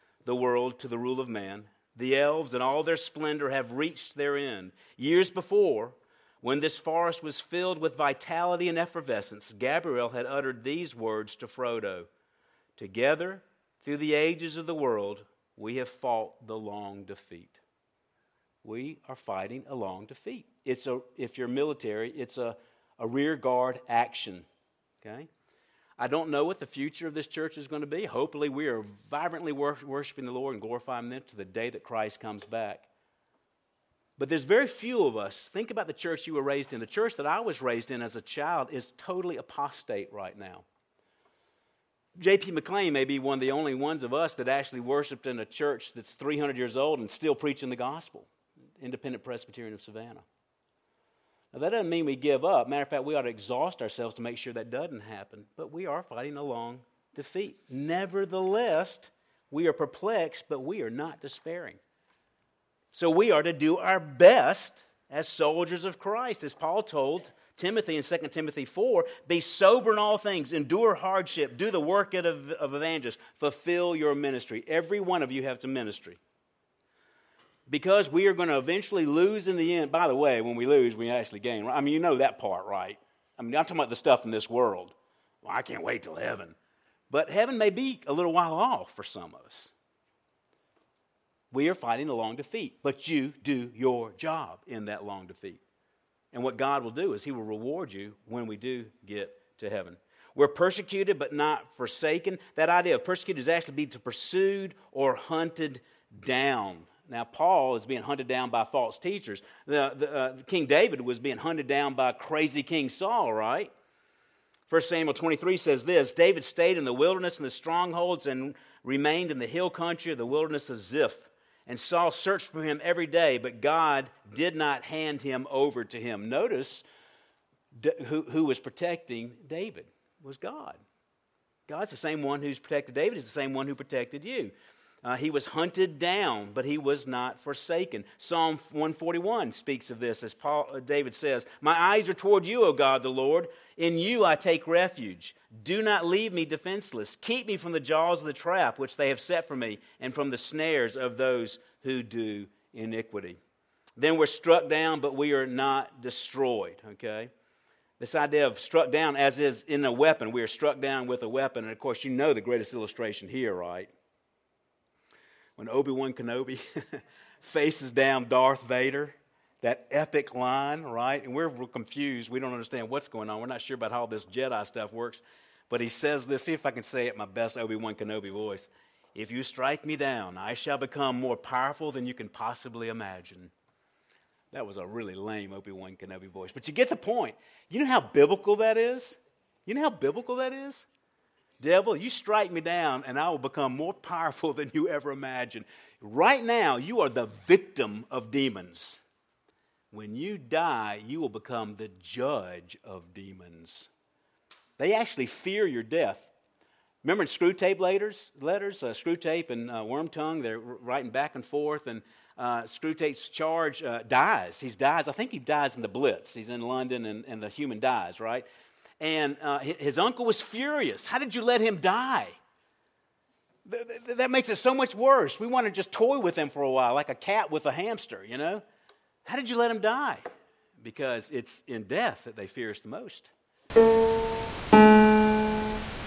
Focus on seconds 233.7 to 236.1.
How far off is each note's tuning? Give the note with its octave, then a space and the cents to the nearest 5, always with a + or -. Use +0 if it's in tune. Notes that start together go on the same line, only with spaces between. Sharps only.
A3 +40
A3 -45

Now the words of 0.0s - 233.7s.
the world to the rule of man the elves, and all their splendor have reached their end. Years before, when this forest was filled with vitality and effervescence, Galadriel had uttered these words to Frodo Together, through the ages of the world, we have fought the long defeat. We are fighting a long defeat. It's a, if you're military, it's a, a rear guard action. Okay? I don't know what the future of this church is going to be. Hopefully, we are vibrantly worshiping the Lord and glorifying Him to the day that Christ comes back. But there's very few of us. Think about the church you were raised in. The church that I was raised in as a child is totally apostate right now. J.P. McLean may be one of the only ones of us that actually worshiped in a church that's 300 years old and still preaching the gospel. Independent Presbyterian of Savannah. Now, that doesn't mean we give up. Matter of fact, we ought to exhaust ourselves to make sure that doesn't happen. But we are fighting a long defeat. Nevertheless, we are perplexed, but we are not despairing. So we are to do our best as soldiers of Christ, as Paul told Timothy in 2 Timothy 4 be sober in all things, endure hardship, do the work of, of evangelists, fulfill your ministry. Every one of you has a ministry. Because we are going to eventually lose in the end. By the way, when we lose, we actually gain. I mean, you know that part, right? I mean, I'm talking about the stuff in this world. Well, I can't wait till heaven. But heaven may be a little while off for some of us. We are fighting a long defeat, but you do your job in that long defeat. And what God will do is He will reward you when we do get to heaven. We're persecuted but not forsaken. That idea of persecuted is actually be to pursued or hunted down. Now, Paul is being hunted down by false teachers. The, the uh, King David was being hunted down by crazy King Saul, right? 1 Samuel 23 says this David stayed in the wilderness and the strongholds and remained in the hill country of the wilderness of Ziph. And Saul searched for him every day, but God did not hand him over to him. Notice who, who was protecting David was God. God's the same one who's protected David, is the same one who protected you. Uh, he was hunted down, but he was not forsaken. Psalm 141 speaks of this, as Paul, uh, David says, My eyes are toward you, O God the Lord. In you I take refuge. Do not leave me defenseless. Keep me from the jaws of the trap which they have set for me, and from the snares of those who do iniquity. Then we're struck down, but we are not destroyed, okay? This idea of struck down, as is in a weapon, we are struck down with a weapon. And of course, you know the greatest illustration here, right? When Obi Wan Kenobi faces down Darth Vader, that epic line, right? And we're, confused. We don't understand what's going on. We're not sure about how this Jedi stuff works. But he says this, see if I can say it my best Obi Wan Kenobi voice. If you strike me down, I shall become more powerful than you can possibly imagine. That was a really lame Obi Wan Kenobi voice. But you get the point. You know how biblical that is? You know how biblical that is? Devil, you strike me down and I will become more powerful than you ever imagined. Right now, you are the victim of demons. When you die, you will become the judge of demons. They actually fear your death. Remember in Screwtape letters, letters uh, Screwtape and uh, Wormtongue, they're writing back and forth, and uh, Screwtape's charge uh, dies. He dies. I think he dies in the Blitz. He's in London, and, and the human dies, right? And uh, his uncle was furious. How did you let him die? That makes it so much worse. We want to just toy with him for a while, like a cat with a hamster, you know? How did you let him die? Because it's in death that they fear us the most.